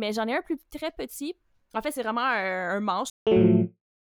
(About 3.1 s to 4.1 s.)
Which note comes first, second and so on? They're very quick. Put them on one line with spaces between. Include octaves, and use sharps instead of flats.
A3 F#3 A2 F3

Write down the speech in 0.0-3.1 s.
Mais j'en ai un plus très petit. En fait, c'est vraiment un, un manche.